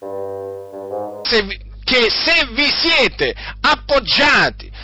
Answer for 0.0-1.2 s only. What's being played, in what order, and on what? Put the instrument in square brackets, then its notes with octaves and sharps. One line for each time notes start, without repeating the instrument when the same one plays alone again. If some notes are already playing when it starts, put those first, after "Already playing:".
[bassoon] G2
G2
G#2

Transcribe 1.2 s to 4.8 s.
se, che se vi siete appoggiati